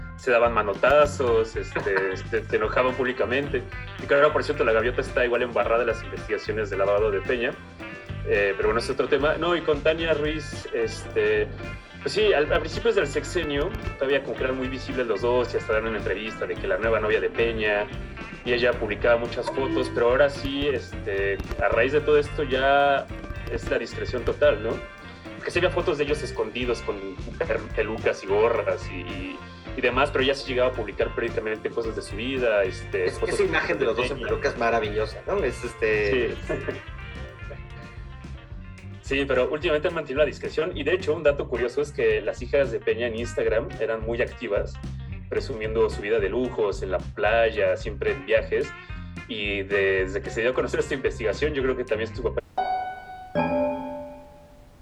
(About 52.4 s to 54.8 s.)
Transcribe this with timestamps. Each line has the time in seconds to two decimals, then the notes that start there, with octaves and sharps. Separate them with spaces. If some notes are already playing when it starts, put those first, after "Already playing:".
52.58 F#5
53.35 E2 C4 D5 G#5 A5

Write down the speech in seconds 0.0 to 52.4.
se daban manotazos, este, se, enojaban públicamente. Y claro, por cierto, la gaviota está igual embarrada en las investigaciones del lavado de Peña. Eh, pero bueno, es otro tema. No, y con Tania Ruiz, este, pues sí, al, a principios del sexenio, todavía como que eran muy visibles los dos y hasta dan una entrevista de que la nueva novia de Peña y ella publicaba muchas fotos, pero ahora sí, este, a raíz de todo esto ya es la discreción total, ¿no? Que se veía fotos de ellos escondidos con pelucas y gorras y y demás, pero ya se llegaba a publicar periódicamente cosas de su vida. Este, es, esa imagen de los dos en peluca es maravillosa, ¿no? Es este... Sí. sí. pero últimamente han mantenido la discreción y de hecho un dato curioso es que las hijas de Peña en Instagram eran muy activas, presumiendo su vida de lujos en la playa, siempre en viajes. Y desde que se dio a conocer esta investigación, yo creo que también su papá